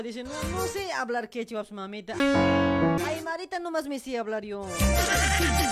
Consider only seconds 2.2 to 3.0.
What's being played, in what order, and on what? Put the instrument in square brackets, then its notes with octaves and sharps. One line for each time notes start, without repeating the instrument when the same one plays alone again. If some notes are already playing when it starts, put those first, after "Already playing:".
Already playing: [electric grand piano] C#4 C#5
[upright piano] F#1
E3